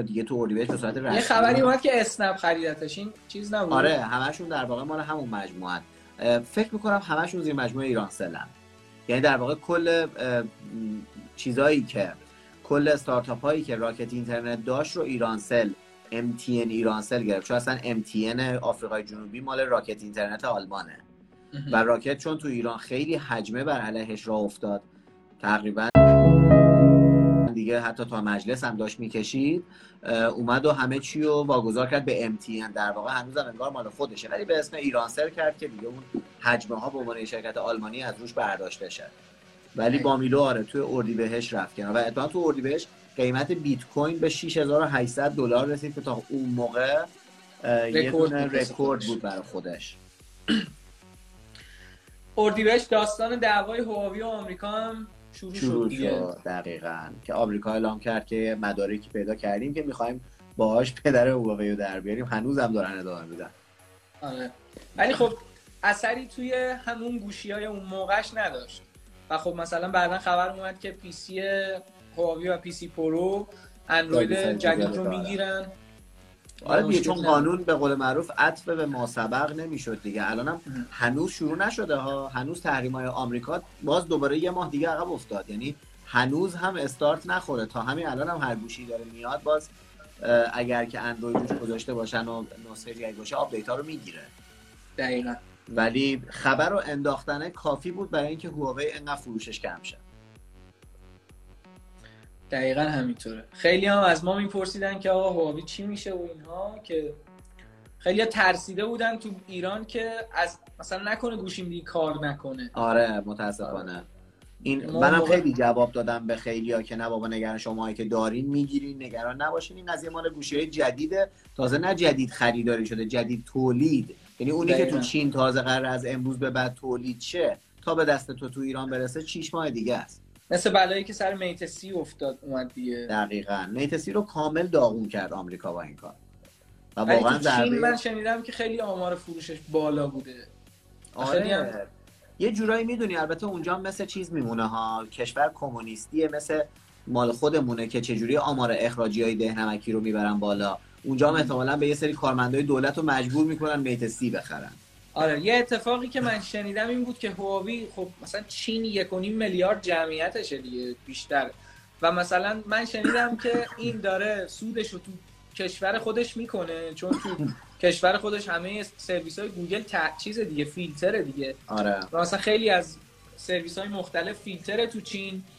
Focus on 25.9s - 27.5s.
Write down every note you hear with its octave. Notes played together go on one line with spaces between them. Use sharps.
C#2 E5
C#3 E3
C#2 D#5
C#3 E3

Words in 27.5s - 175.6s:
دیگه حتی تا مجلس هم داشت می‌کشید اومد و همه چی رو واگذار کرد به MTN در واقع هنوز هم انگار مال خودشه ولی به اسم ایرانسل کرد که دیگه اون حجمه ها به عنوان شرکت آلمانی از روش برداشته شد ولی با میلو آره توی بهش رفت کنار. و اتفاقا تو بهش قیمت بیت کوین به 6800 دلار رسید که تا اون موقع یه دونه رکورد بود برای خودش. اردیبهشت داستان دعوای هواوی و آمریکا هم شروع, شروع شد, دقیقا. که آمریکا اعلام کرد که مدارکی پیدا کردیم که می‌خوایم باهاش پدر هواوی رو در بیاریم هنوزم دارن ادامه میدن. آره. ولی خب اثری توی همون گوشی های اون موقعش نداشت. و خب مثلا بعدا خبر اومد که پی سی هواوی و پی سی پرو اندروید جدید رو می‌گیرن. آره دیگه چون قانون به قول معروف عطف به ما سبق نمی‌شد دیگه. الانم هنوز شروع نشده ها. هنوز تحریم های آمریکا باز دوباره یه ماه دیگه عقب افتاد. یعنی هنوز هم استارت نخورده. تا همین الان هم هر گوشی داره میاد باز اگر که اندروید روش گذاشته باشن و نسخه جدید باشه آپدیت ها رو می‌گیره. دقیقا. ولی خبر رو انداختنه کافی بود برای اینکه هواوی انقدر فروشش کم شه. دقیقا همینطوره. خیلی هم از ما میپرسیدن که آقا هواوی چی میشه و اینها که خیلی ترسیده بودن تو ایران که از مثلا نکنه گوشیم دیگه کار نکنه. آره متاسفانه. این منم موقع... خیلی جواب دادم به خیلی ها که نه بابا نگران شما که دارین می‌گیرین نگران نباشین. این قضیه مال گوشی های جدیده. تازه نه جدید خریداری شده جدید تولید. یعنی اونی که تو چین تازه قرار از امروز به بعد تولید شه تا به دست تو تو ایران برسه چیش ماه دیگه است. مثل بلایی که سر میت سی افتاد اومد دیگه. دقیقا. میت سی رو کامل داغون کرد آمریکا با این کار. و واقعا چین من شنیدم که خیلی آمار فروشش بالا بوده. آره. یه جورایی می‌دونی البته اونجا مثل چیز میمونه ها. کشور کمونیستیه مثل مال خودمونه که چجوری آمار اخراجی های دهنمکی رو می‌برن بالا. اونجا هم احتمالا به یه سری کارمندای دولت رو مجبور می‌کنن میت سی بخرن. آره یه اتفاقی که من شنیدم این بود که هواوی خب مثلا چین یک میلیارد جمعیتشه دیگه بیشتر. و مثلا من شنیدم که این داره سودش رو تو کشور خودش می‌کنه چون تو کشور خودش همه سرویس های گوگل چیز دیگه فیلتره دیگه. آره. و مثلا خیلی از سرویس های مختلف فیلتره تو چین.